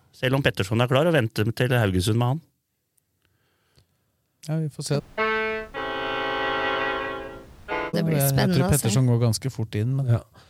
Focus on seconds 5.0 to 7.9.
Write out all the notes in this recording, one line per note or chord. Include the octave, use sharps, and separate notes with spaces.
A3
A2 C3 C#4
D3 E3 F3 G#3